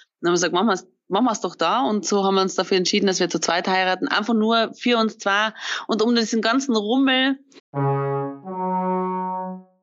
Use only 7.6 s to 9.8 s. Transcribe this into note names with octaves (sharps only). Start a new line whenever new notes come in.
C#3
F#3